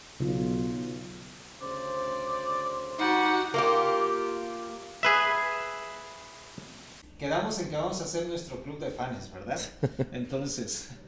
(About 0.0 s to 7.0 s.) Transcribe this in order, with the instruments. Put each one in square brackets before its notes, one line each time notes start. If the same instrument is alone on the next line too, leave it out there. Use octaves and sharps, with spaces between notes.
[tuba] B1 [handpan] C#3 F4
[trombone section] D2 C#3 C5 [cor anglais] D5
[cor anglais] G3 [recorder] D#4 [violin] F#4 F#5
[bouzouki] A#3 F4 G4
[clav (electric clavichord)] G#4 B4 E5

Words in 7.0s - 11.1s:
quedamos en que vamos a hacer nuestro club de fans, ¿verdad? Entonces,